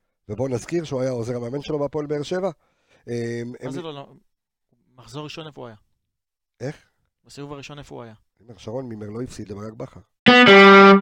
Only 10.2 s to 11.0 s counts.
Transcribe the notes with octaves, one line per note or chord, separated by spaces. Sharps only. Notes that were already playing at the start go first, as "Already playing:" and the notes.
B3
G3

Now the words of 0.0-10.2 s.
ובואו נזכיר שהוא היה עוזר המאמן שלו בהפועל באר שבע. אה, מה הם- זה לא, לא? מחזור ראשון איפה הוא היה? איך? בסיבוב הראשון איפה הוא היה? שרון מימר לא הפסיד לברק בכר.